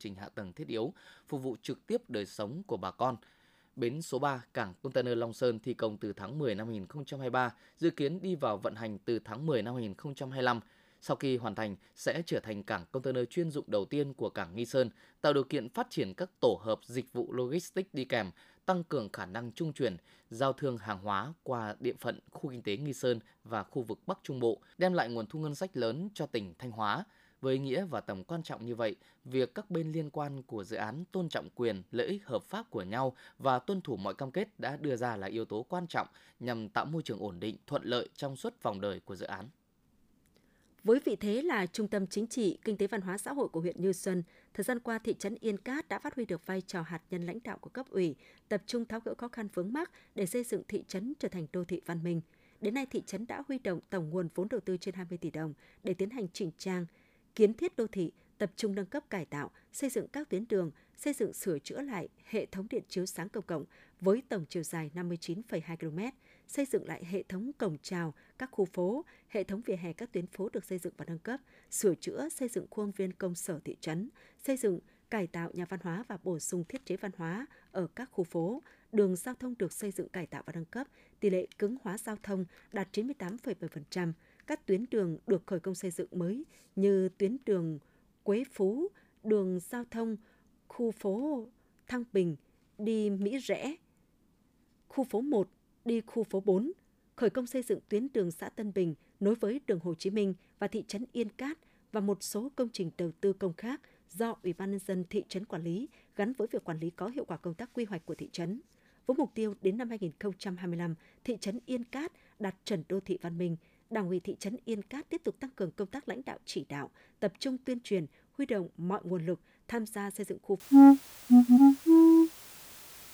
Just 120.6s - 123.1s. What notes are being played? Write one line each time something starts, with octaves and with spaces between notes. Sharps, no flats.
C#4
B3
B3
C#4
E4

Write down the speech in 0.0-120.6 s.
trình hạ tầng thiết yếu, phục vụ trực tiếp đời sống của bà con, Bến số 3 cảng container Long Sơn thi công từ tháng 10 năm 2023, dự kiến đi vào vận hành từ tháng 10 năm 2025. Sau khi hoàn thành, sẽ trở thành cảng container chuyên dụng đầu tiên của cảng Nghi Sơn, tạo điều kiện phát triển các tổ hợp dịch vụ logistics đi kèm, tăng cường khả năng trung chuyển, giao thương hàng hóa qua địa phận khu kinh tế Nghi Sơn và khu vực Bắc Trung Bộ, đem lại nguồn thu ngân sách lớn cho tỉnh Thanh Hóa, với ý nghĩa và tầm quan trọng như vậy, việc các bên liên quan của dự án tôn trọng quyền, lợi ích hợp pháp của nhau và tuân thủ mọi cam kết đã đưa ra là yếu tố quan trọng nhằm tạo môi trường ổn định, thuận lợi trong suốt vòng đời của dự án. Với vị thế là trung tâm chính trị, kinh tế văn hóa xã hội của huyện Như Xuân, thời gian qua thị trấn Yên Cát đã phát huy được vai trò hạt nhân lãnh đạo của cấp ủy, tập trung tháo gỡ khó khăn vướng mắc để xây dựng thị trấn trở thành đô thị văn minh. Đến nay, thị trấn đã huy động tổng nguồn vốn đầu tư trên 20 tỷ đồng để tiến hành chỉnh trang, kiến thiết đô thị, tập trung nâng cấp cải tạo, xây dựng các tuyến đường, xây dựng sửa chữa lại hệ thống điện chiếu sáng công cộng với tổng chiều dài 59,2 km, xây dựng lại hệ thống cổng chào các khu phố, hệ thống vỉa hè các tuyến phố được xây dựng và nâng cấp, sửa chữa xây dựng khuôn viên công sở thị trấn, xây dựng cải tạo nhà văn hóa và bổ sung thiết chế văn hóa ở các khu phố, đường giao thông được xây dựng cải tạo và nâng cấp, tỷ lệ cứng hóa giao thông đạt 98,7%, các tuyến đường được khởi công xây dựng mới như tuyến đường Quế Phú, đường giao thông khu phố Thăng Bình đi Mỹ Rẽ, khu phố 1 đi khu phố 4, khởi công xây dựng tuyến đường xã Tân Bình nối với đường Hồ Chí Minh và thị trấn Yên Cát và một số công trình đầu tư công khác do Ủy ban nhân dân thị trấn quản lý gắn với việc quản lý có hiệu quả công tác quy hoạch của thị trấn. Với mục tiêu đến năm 2025, thị trấn Yên Cát đạt chuẩn đô thị văn minh, Đảng ủy thị trấn Yên Cát tiếp tục tăng cường công tác lãnh đạo chỉ đạo, tập trung tuyên truyền, huy động mọi nguồn lực tham gia xây dựng khu